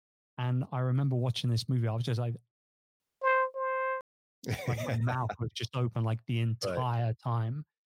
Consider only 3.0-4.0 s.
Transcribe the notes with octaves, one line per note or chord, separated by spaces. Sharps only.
C5
C5